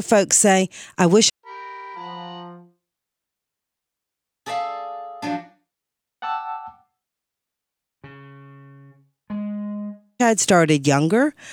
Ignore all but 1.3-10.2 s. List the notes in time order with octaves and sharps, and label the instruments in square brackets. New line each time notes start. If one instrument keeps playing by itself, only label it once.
[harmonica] G4 A#4 [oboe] B5
[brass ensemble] F3 [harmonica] F#5 A#5
[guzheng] G#4 A4 D5 E5 F5
F3 F#3 D4
[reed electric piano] F#5 G5 A5 D6 E6
[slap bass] C#3
G#3